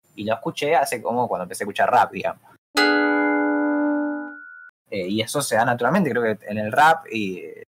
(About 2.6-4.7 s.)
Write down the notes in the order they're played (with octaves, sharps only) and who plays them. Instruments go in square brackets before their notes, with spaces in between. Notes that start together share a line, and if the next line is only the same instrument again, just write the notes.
[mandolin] B3 G#4 [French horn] D4 [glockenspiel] F6 F#6